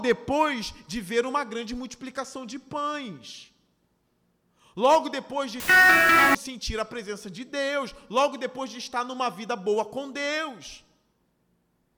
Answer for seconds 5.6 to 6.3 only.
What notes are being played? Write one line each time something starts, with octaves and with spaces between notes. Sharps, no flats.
F#4
E4
E4
C#4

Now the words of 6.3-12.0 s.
sentir a presença de Deus, logo depois de estar numa vida boa com Deus,